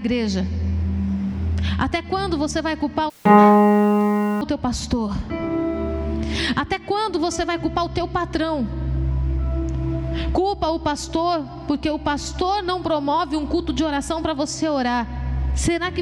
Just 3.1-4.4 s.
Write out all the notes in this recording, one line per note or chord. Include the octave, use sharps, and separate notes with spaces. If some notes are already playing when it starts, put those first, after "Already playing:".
G#3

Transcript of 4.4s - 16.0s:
o teu pastor? Até quando você vai culpar o teu patrão? Culpa o pastor porque o pastor não promove um culto de oração para você orar. Será que